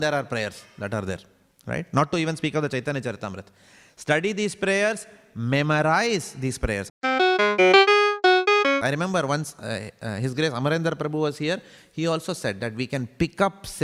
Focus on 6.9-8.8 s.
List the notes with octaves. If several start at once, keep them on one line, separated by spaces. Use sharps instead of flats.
C4
F#4
G#3
F#3
G4
G#4
F#4
G#4
C#4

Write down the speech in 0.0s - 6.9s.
there are prayers that are there, right? Not to even speak of the Chaitanya Charitamrita. Study these prayers, memorize these prayers.